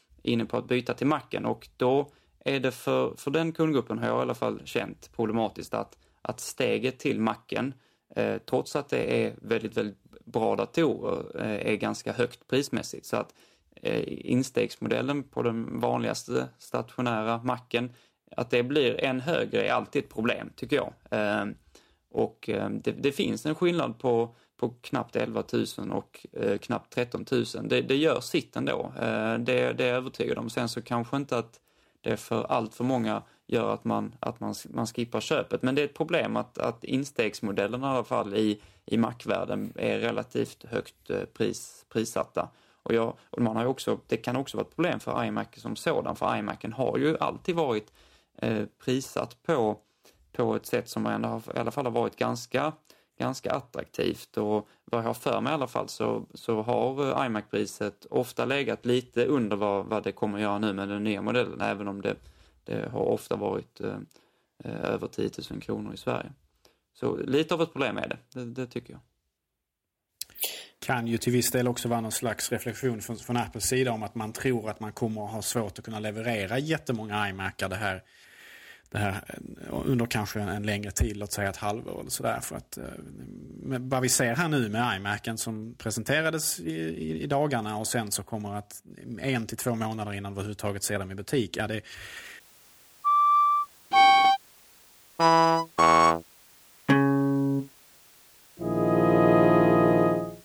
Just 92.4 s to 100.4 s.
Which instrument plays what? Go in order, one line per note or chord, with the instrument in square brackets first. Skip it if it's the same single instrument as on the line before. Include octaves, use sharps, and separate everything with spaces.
[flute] D6
[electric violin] G5 [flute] C#6
[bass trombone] E3 [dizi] B5
[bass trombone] E2 [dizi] C#6
[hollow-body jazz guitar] C#3
[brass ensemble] A#1 D#3 F3 E4 G#4 D#5